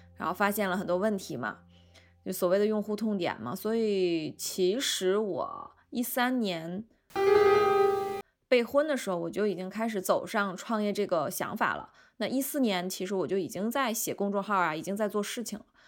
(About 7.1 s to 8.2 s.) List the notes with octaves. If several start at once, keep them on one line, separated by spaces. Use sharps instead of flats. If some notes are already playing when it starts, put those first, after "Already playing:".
G4
G#4
G4
G#4
G4